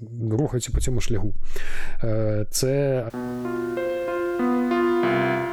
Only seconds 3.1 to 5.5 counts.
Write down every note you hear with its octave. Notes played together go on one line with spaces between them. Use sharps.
B2
F4
C5
F4
B3
F4
C2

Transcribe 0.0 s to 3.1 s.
рухаються по цьому шляху. Це